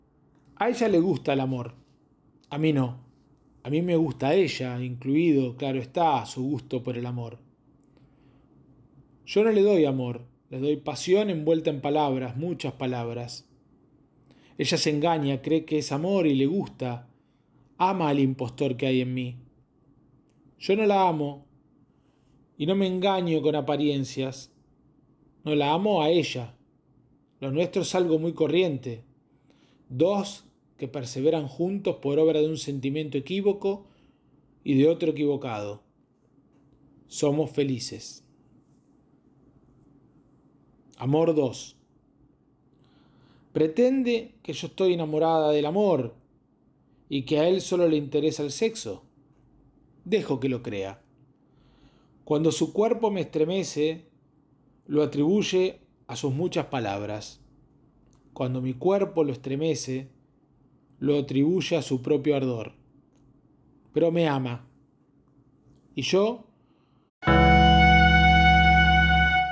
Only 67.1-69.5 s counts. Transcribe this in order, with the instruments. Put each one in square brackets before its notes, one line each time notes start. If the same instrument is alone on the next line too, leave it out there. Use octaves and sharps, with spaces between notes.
[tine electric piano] C#2 E3 [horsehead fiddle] F#5